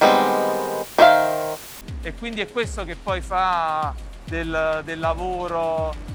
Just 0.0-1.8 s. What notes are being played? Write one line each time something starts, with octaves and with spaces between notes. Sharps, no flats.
D#3 G3 G#3 B3 C4
D#3 C5 E5 F5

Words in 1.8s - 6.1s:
E quindi è questo che poi fa del, del lavoro